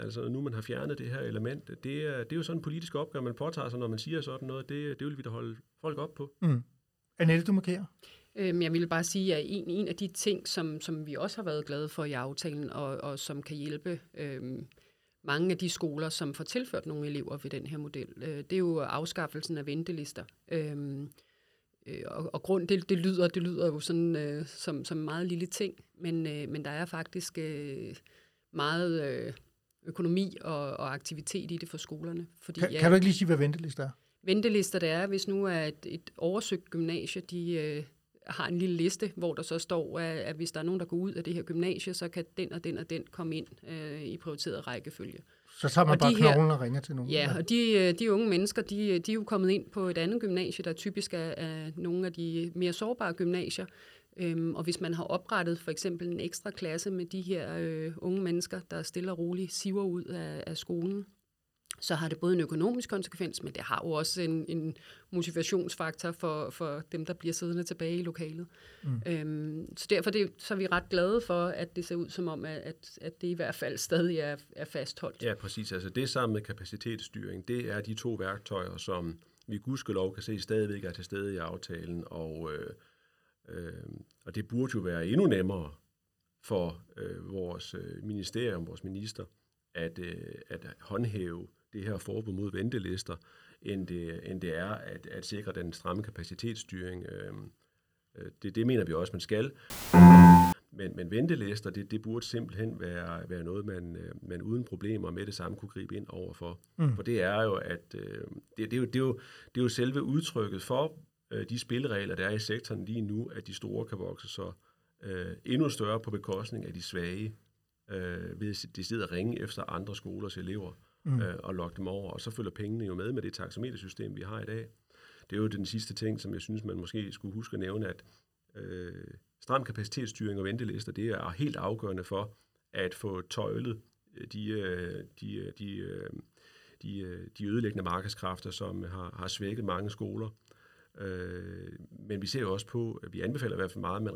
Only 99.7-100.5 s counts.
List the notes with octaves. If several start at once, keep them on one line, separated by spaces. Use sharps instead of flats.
F2
F2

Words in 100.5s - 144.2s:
men, men ventelister, det, det burde simpelthen være, være noget, man, øh, man uden problemer med det samme kunne gribe ind over for. Mm. For det er jo, at øh, det, det, er jo, det, er jo, det er jo selve udtrykket for de spilleregler, der er i sektoren lige nu, at de store kan vokse så øh, endnu større på bekostning af de svage, øh, ved de sidder og ringe efter andre skolers elever mm. øh, og logge dem over, og så følger pengene jo med med det taxametersystem, vi har i dag. Det er jo den sidste ting, som jeg synes, man måske skulle huske at nævne, at øh, stram kapacitetsstyring og ventelister, det er helt afgørende for at få tøjlet øh, de, øh, de, øh, de, de, de ødelæggende markedskræfter, som har, har svækket mange skoler. Men vi ser jo også på, at vi anbefaler i hvert fald meget, at man